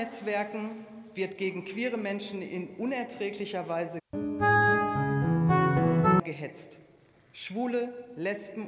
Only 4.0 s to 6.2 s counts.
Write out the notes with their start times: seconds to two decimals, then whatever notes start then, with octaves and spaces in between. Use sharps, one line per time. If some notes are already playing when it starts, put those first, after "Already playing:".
4.13 G#3 D4
4.40 A2 G#4
4.68 G#3 D4
4.95 C#3
5.22 E3 B3
5.49 C#3 F#4
5.77 E3 B3
6.04 F#3 A4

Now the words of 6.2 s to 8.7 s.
gehetzt. Schwule, Lesben